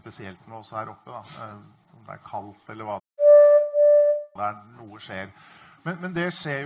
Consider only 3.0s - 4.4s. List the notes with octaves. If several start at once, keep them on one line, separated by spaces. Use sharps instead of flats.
D5
D5